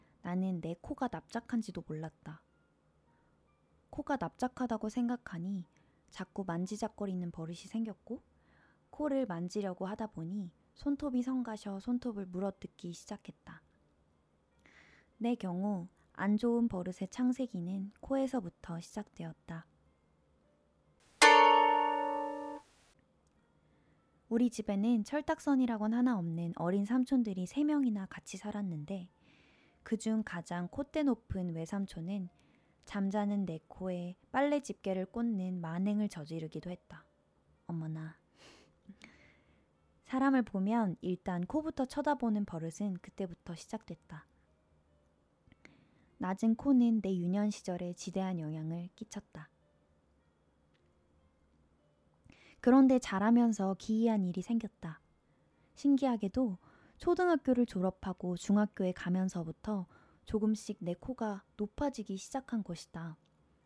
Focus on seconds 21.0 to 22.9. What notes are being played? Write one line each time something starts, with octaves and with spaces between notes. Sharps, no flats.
D4 A4 A#4 C#5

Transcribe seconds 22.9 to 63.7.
우리 집에는 철딱선이라곤 하나 없는 어린 삼촌들이 세 명이나 같이 살았는데 그 중 가장 콧대 높은 외삼촌은 잠자는 내 코에 빨래 집게를 꽂는 만행을 저지르기도 했다. 어머나. 사람을 보면 일단 코부터 쳐다보는 버릇은 그때부터 시작됐다. 낮은 코는 내 유년 시절에 지대한 영향을 끼쳤다. 그런데 자라면서 기이한 일이 생겼다. 신기하게도 초등학교를 졸업하고 중학교에 가면서부터 조금씩 내 코가 높아지기 시작한 것이다.